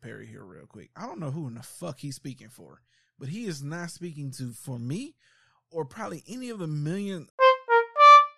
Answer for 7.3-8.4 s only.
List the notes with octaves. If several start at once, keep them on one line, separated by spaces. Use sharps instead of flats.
C5
A#4
D5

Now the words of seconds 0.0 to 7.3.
Perry here real quick. I don't know who in the fuck he's speaking for, but he is not speaking to for me or probably any of the million